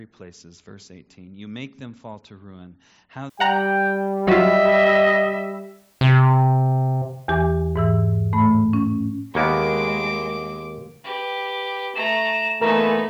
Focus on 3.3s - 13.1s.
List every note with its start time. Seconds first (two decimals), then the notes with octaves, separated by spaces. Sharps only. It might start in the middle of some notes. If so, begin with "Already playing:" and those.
3.40 G3 F#5 G5 A#5 F#6
4.28 F#3 F4 D#5 E5
6.01 C3
7.28 E2 E3 G4 G#5 D6
7.76 G#2 E3 E6
8.33 A2 A3 B5
8.73 C#4
9.35 D#2 G#3 A#3 B3 D6
11.05 G4 B4
11.95 A3 A#5 E7
12.61 A#2 E3 A3 B3 D#4 A#4 A#5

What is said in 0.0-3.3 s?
places. Verse 18. You make them fall to ruin. How